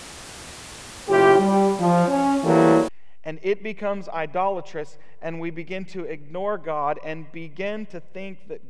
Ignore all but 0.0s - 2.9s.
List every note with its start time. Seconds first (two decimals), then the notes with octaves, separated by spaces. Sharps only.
1.09 F#1 A2 E4 F4 G4
1.39 G3
1.80 F3
2.08 C#4
2.44 E3 F#3 G3 A3 A#3 E4